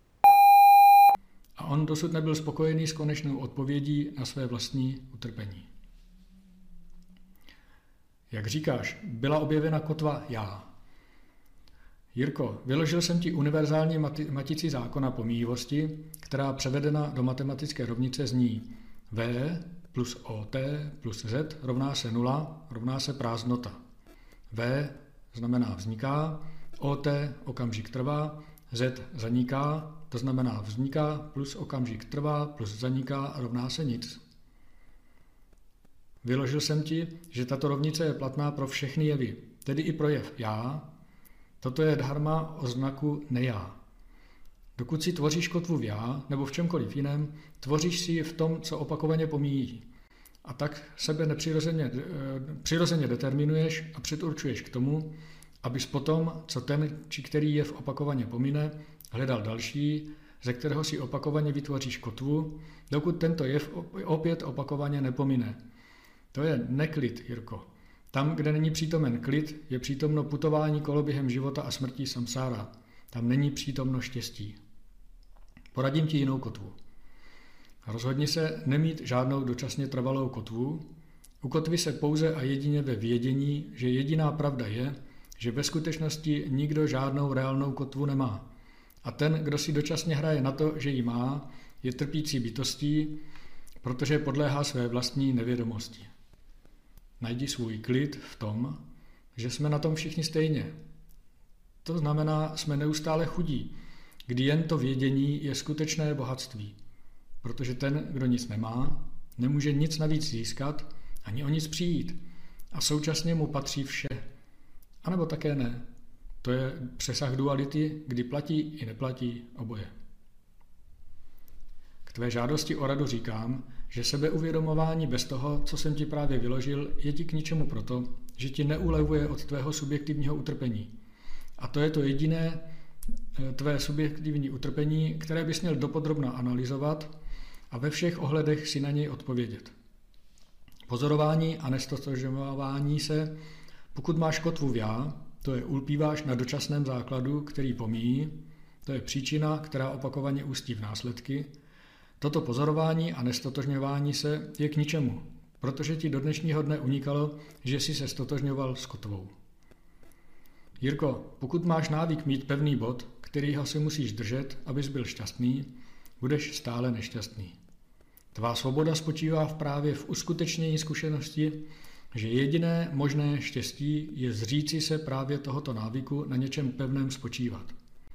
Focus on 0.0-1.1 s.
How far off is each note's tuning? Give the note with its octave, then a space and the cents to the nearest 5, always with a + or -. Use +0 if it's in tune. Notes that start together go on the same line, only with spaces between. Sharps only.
G5 +45